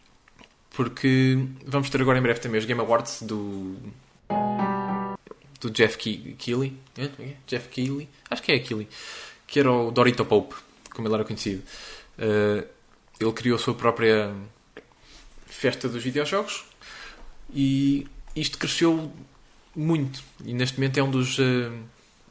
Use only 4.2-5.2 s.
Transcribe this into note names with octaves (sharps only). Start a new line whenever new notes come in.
B2 G#3 G#4
G3 G4
G3 G4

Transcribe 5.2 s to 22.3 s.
do Jeff Keighley. É? Jeff Keighley? Acho que é Keighley. Que era o Dorito Pope, como ele era conhecido. Uh, ele criou a sua própria festa dos videojogos e isto cresceu muito. E neste momento é um dos, uh,